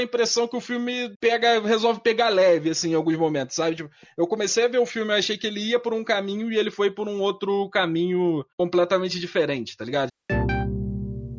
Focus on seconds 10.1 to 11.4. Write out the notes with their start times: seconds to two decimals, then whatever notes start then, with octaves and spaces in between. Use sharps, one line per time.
10.30 C2 A#2 G3 A5
10.49 G5